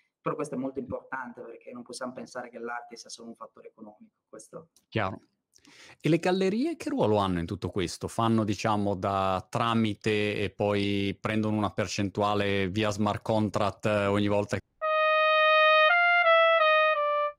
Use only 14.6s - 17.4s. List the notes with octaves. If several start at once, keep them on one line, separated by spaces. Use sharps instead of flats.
D#5
F5
E5
D#5
D5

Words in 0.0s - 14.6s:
Però questo è molto importante perché non possiamo pensare che l'arte sia solo un fattore economico. Questo... Chiaro. E le gallerie che ruolo hanno in tutto questo? Fanno, diciamo, da tramite e poi prendono una percentuale via smart contract eh, ogni volta